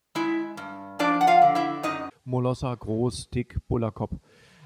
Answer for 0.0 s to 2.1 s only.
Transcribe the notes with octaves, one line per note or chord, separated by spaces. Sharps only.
G#3 E4 E5
G2
F3 D4 D5
F#5
F4 F5
D3
E4 E5
F#2 D#4 D#5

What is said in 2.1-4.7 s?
Molosser, groß, dick, Bullerkopf.